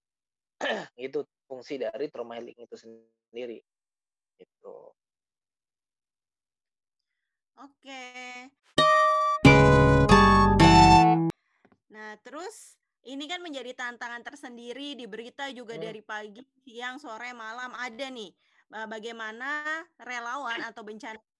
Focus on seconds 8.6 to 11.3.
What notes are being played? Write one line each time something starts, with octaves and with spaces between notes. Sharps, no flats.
D#5 D6
D1 C#3 G#3 C#4 B4 D6
F#1 G3 G#4 A5 C#6
E3 A3 F#5 A5